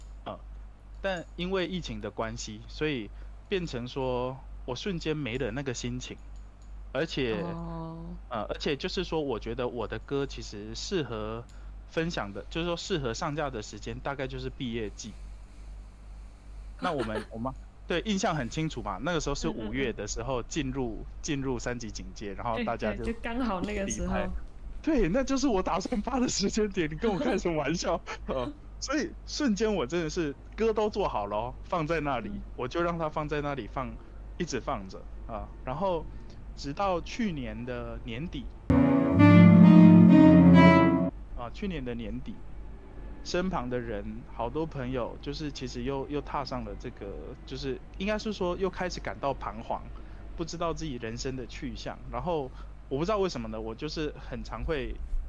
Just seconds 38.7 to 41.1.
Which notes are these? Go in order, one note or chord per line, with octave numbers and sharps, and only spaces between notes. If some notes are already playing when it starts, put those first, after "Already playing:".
Already playing: E2 C#3 E3
G#2 F3 A3 D4
D#4
F2 C#3 F#3 D#4
E4